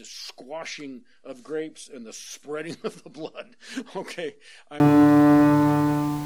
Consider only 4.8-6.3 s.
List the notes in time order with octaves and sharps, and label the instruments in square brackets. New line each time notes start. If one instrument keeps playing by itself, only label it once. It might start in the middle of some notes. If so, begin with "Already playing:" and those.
Already playing: [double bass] D3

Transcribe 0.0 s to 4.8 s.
squashing of grapes and the spreading of the blood. Okay, I